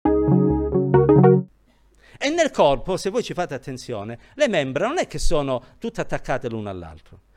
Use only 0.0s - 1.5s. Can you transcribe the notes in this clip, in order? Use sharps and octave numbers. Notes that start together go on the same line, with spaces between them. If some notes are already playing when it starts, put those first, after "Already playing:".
C#2 D#4 G#4
C#3 F#3
C#2
C#3 F#3
C#2 F#4 A#4
D#4 G#4
C#3 F#3
F#4 A#4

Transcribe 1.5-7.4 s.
E nel corpo, se voi ci fate attenzione, le membra non è che sono tutte attaccate l'una all'altro,